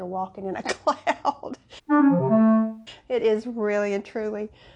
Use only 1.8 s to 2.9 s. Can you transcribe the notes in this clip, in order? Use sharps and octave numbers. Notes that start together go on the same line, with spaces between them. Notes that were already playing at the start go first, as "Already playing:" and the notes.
D4
C#4
F3
C3
A3